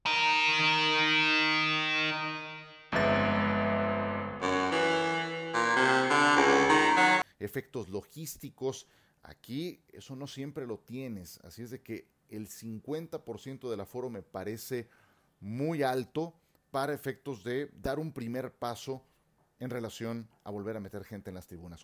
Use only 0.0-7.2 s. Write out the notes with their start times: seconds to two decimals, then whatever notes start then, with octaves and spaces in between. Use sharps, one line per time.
0.06 D#4 A#4
2.92 G1 F2 G#3 B4 E5 A6
4.42 F#2
4.72 E3
5.54 A#2
5.76 C3
6.10 D3
6.36 C#2
6.69 D#3
6.97 F#3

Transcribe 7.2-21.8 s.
efectos logísticos. Aquí eso no siempre lo tienes, así es de que el 50% del aforo me parece muy alto para efectos de dar un primer paso en relación a volver a meter gente en las tribunas.